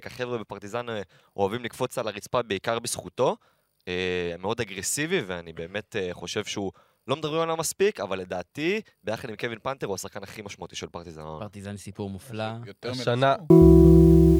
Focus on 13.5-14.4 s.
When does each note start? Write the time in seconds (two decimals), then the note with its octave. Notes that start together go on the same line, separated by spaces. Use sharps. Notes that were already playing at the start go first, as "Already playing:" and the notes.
Already playing: E3 E4 F#4
13.61 C#2
13.84 E3
14.08 C#2